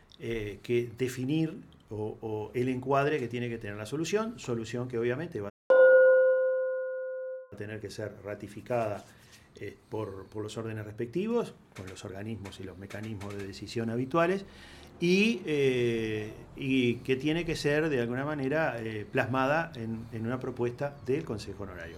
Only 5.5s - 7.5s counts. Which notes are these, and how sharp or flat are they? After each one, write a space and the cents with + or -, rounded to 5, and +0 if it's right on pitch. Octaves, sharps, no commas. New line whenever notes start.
C5 -15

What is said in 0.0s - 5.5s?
que definir o, el encuadre que tiene que tener la solución, solución que obviamente va